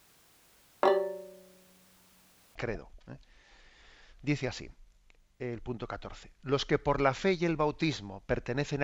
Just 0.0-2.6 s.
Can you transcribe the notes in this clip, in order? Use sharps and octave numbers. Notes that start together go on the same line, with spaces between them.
F#3 G4 D5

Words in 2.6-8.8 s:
credo. ¿eh? Dice así, el punto 14, los que por la fe y el bautismo pertenecen